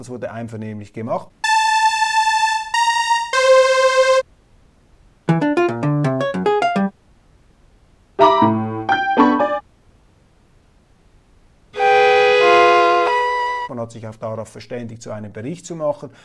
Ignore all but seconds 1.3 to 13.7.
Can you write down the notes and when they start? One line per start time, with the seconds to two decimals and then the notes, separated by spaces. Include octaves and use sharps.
1.44 A5
2.74 A#5
3.33 C5
5.29 E3
5.42 D4
5.57 F4
5.69 A#2
5.83 D3
6.04 C3
6.21 C#5
6.34 F#2
6.46 G#4
6.62 F5
6.76 G3
8.19 G4 E5 A#5 B5 D6
8.42 A2
8.89 G5 G6
9.17 B3 D4 A4 B5 C#6
9.39 D5 G#5
11.79 G#4 B4 G5
12.43 F4
13.10 B5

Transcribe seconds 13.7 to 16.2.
Man hat sich auch darauf verständigt, so einen Bericht zu machen.